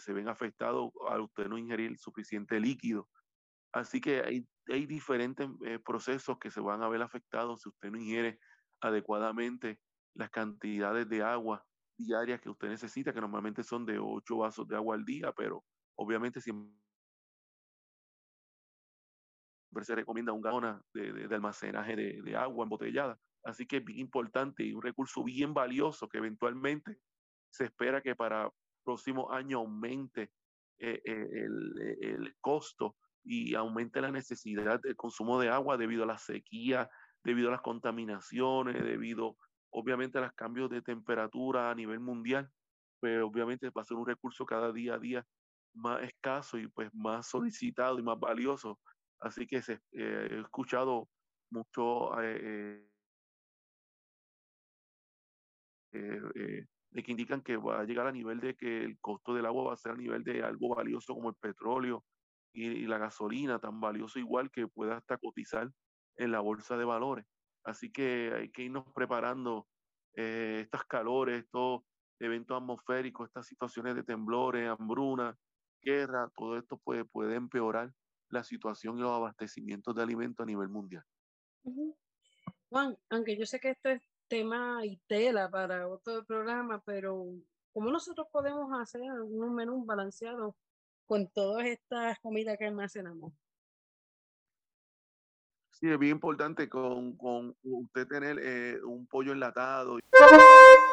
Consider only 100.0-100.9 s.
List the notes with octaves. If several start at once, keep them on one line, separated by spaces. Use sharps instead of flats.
C5
D4
C5
D#4
C5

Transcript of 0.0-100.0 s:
se ven afectados al usted no ingerir suficiente líquido. Así que hay, hay diferentes eh, procesos que se van a ver afectados si usted no ingiere adecuadamente las cantidades de agua diarias que usted necesita, que normalmente son de 8 vasos de agua al día, pero obviamente siempre se recomienda un galón de, de, almacenaje de, de, agua embotellada. Así que es bien importante y un recurso bien valioso que eventualmente se espera que para próximo año aumente eh, eh, el, el, costo y aumente la necesidad del consumo de agua debido a la sequía, debido a las contaminaciones, debido obviamente a los cambios de temperatura a nivel mundial, pues obviamente va a ser un recurso cada día a día más escaso y pues más solicitado y más valioso. Así que se, eh, he escuchado mucho eh, eh, de que indican que va a llegar a nivel de que el costo del agua va a ser a nivel de algo valioso como el petróleo y, la gasolina, tan valioso igual que pueda hasta cotizar en la bolsa de valores. Así que hay que irnos preparando estas calores, estos eventos atmosféricos, estas situaciones de temblores, hambruna, guerra, todo esto puede, puede empeorar la situación y los abastecimientos de alimentos a nivel mundial. Juan, aunque yo sé que esto es tema y tela para otro programa, pero ¿cómo nosotros podemos hacer un menú balanceado con todas estas comidas que almacenamos? Sí, es bien importante con, con usted tener eh, un pollo enlatado